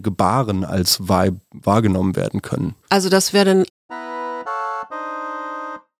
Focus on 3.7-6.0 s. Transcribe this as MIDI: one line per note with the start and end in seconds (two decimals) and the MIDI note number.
3.90 4.41 59
3.90 4.41 64
3.90 4.41 71
3.90 4.41 82
4.46 4.82 69
4.46 4.82 73
4.46 4.82 77
4.46 4.82 78
4.46 4.82 81
4.91 5.76 62
4.91 5.76 63
4.91 5.76 72
4.91 5.76 75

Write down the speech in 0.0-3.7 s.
Gebaren als Vibe wahrgenommen werden können. Also das wäre dann,